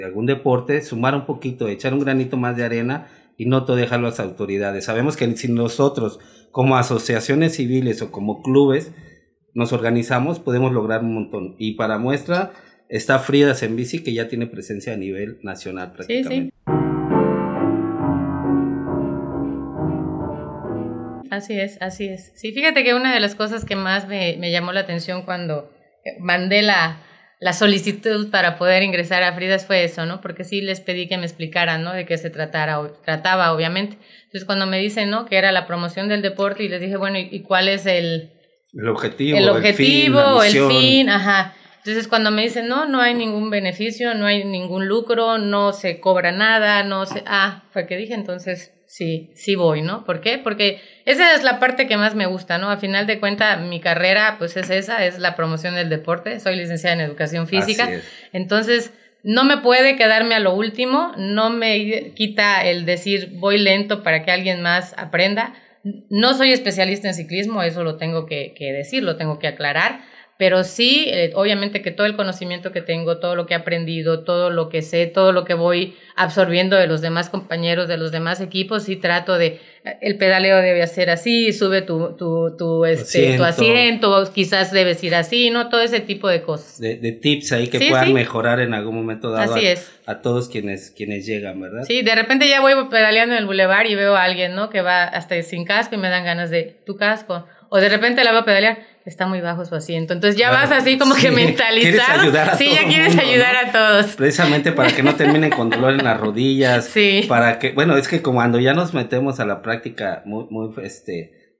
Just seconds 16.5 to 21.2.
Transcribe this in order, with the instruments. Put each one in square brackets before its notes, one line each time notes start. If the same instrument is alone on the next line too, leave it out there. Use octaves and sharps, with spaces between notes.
[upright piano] C#2 C3 D#3 F#3
G2 D3 F3 A3 C4
A2 F3 G#3 C#4 E4
F#1 F2 C#3
C#3 F3 A#3 C#4 F#4
E1 D2 C#3 F3 G#3
C#2 C#3 E3
F#1 F2 C3 D#3 F#3
E1 D2 D3
A2 F3 G#3 B3